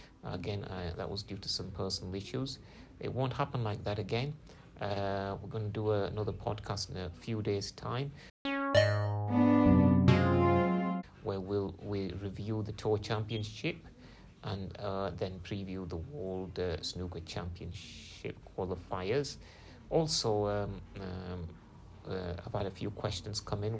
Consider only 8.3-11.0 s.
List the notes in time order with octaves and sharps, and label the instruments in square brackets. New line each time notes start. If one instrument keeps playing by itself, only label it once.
[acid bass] C#4
[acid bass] G#2 [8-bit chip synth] D5 D#5
[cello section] B3 D4
[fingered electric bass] F#2 C3
[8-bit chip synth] B2 [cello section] F#3 C4 F4 [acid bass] G#3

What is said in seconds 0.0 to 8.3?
Again, uh, that was due to some personal issues. It won't happen like that again. Uh, we're going to do a, another podcast in a few days' time